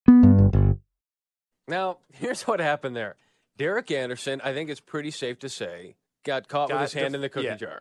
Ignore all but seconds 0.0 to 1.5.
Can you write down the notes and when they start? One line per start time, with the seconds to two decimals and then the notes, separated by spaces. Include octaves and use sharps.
0.08 B3
0.23 G2
0.39 G1
0.53 G1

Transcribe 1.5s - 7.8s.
Now, here's what happened there. Derek Anderson, I think it's pretty safe to say, got caught Got with his hand in the cookie yeah, jar.